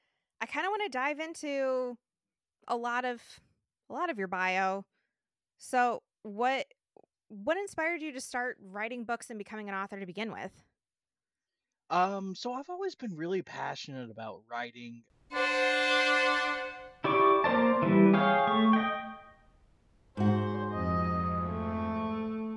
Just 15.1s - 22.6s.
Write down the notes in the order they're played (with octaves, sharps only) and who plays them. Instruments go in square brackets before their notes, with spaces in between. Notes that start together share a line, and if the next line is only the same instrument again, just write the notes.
[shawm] D4 [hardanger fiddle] C5 F#5
[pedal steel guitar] E4 G4 D5 C#6 D6
A#3 A#4 C5 D5 A5
E3 G3
G#4 C#5 F5 G5
A3 C#6
D#5 G5
[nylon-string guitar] G#2 F#4 [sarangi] C5
[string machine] F2 [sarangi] D#5
[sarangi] A3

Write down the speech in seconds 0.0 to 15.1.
I kind of want to dive into a lot of a lot of your bio. So, what what inspired you to start writing books and becoming an author to begin with? Um, so I've always been really passionate about writing.